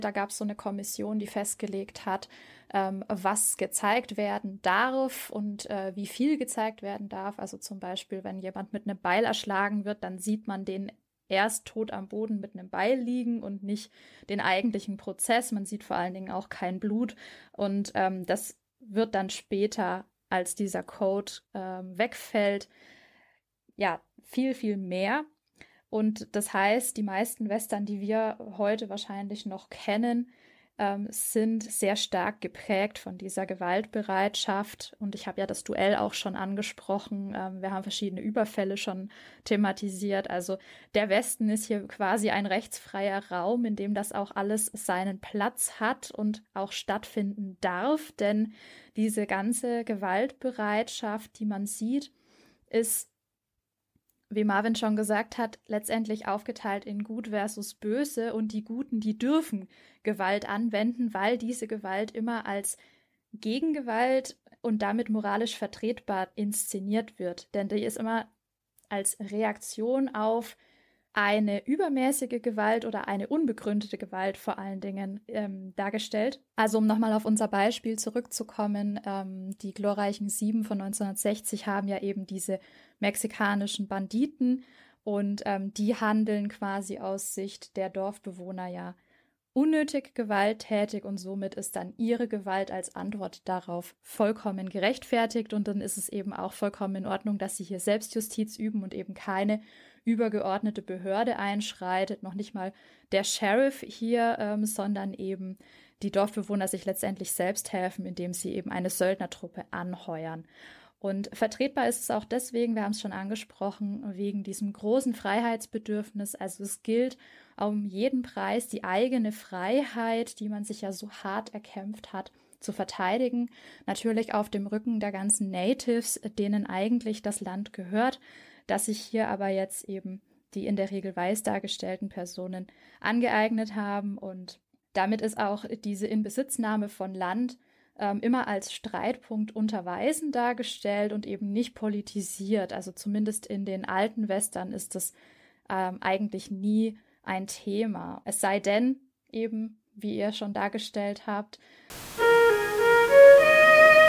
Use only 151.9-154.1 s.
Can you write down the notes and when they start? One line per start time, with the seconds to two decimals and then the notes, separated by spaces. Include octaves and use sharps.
152.19 A#4
152.49 G#4
152.81 A#4
153.11 C#5
153.42 D#5